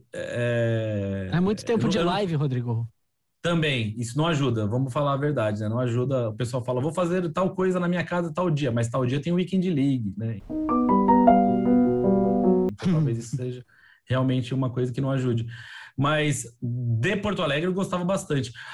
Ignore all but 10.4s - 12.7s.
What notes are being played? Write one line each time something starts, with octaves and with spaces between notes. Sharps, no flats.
D#4
B3 D6
G3 B5
B3 A#5
G3 F5
B2
B3
B2
G3
B3
F#3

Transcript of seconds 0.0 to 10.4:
É, é muito tempo de live, Rodrigo. Também, isso não ajuda, vamos falar a verdade, né? Não ajuda, o pessoal fala, vou fazer tal coisa na minha casa tal dia, mas tal dia tem o Weekend League, né?